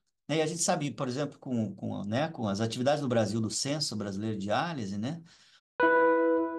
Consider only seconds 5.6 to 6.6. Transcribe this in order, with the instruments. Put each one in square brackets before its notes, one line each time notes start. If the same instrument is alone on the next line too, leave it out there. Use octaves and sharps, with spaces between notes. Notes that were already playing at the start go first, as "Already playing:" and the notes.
[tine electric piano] E4 B4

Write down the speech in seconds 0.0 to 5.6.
né, a gente sabe, por exemplo, com, com, né, com as atividades do Brasil, do Censo Brasileiro de Diálise, né,